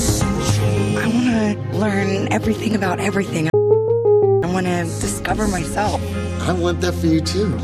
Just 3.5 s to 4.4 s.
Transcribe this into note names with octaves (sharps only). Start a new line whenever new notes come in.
A2 G#4
A4
A2 A#4
G#4
A2 G4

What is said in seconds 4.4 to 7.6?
I want to discover myself. I want that for you too.